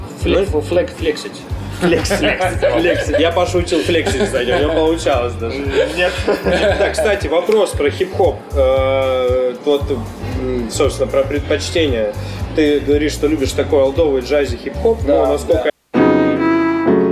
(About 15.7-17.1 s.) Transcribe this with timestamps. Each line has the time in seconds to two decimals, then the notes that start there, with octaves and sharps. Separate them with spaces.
15.94 F2 C#3 F#3 B3 D#4
16.40 E4
16.86 F2 C#3 F#3 A3